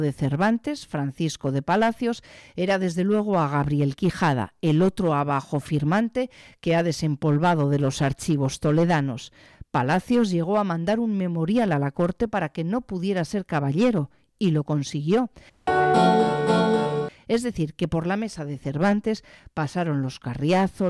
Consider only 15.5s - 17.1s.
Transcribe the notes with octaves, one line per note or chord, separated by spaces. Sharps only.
D3 F#4
F3 A3 C#4
D3
F3 A3 C#4
D3